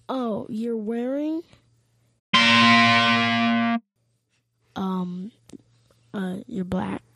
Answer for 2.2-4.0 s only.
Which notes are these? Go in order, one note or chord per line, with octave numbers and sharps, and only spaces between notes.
A#3 C6